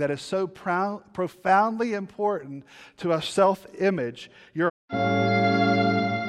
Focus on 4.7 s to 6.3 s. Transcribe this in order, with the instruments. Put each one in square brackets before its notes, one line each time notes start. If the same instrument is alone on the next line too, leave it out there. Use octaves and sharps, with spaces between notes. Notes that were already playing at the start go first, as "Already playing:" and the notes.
[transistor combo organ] A2 G3 [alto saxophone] C#4 [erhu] F5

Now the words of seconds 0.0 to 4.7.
that is so profoundly important to a self image, your